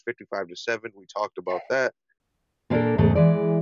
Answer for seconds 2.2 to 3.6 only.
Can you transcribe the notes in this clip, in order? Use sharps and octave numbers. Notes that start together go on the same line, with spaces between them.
A#2 A#3 B3 D4 A4 A#4
E2 G#2 C#3 A3
E3 G#3 D5